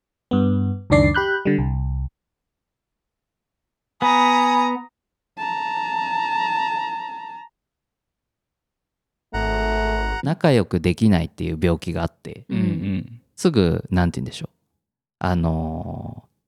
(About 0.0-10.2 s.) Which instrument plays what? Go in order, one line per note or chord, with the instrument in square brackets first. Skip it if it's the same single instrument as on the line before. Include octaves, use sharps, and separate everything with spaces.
[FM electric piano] G2 B3
C#2 F#2 D#3 D4 D5 C7
G4 B5 F#6 G6
D3 G3
C2
[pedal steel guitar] B3 [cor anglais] G#5 [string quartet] A#5 D#6 [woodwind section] B5
[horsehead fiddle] A5 A#5
[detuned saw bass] G#1 [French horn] A3 [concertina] F#5 A#5